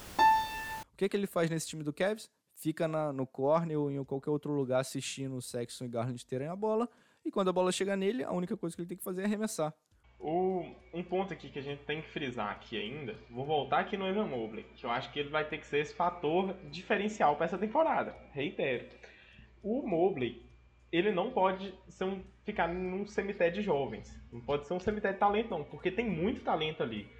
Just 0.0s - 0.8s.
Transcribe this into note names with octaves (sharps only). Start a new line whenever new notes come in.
A5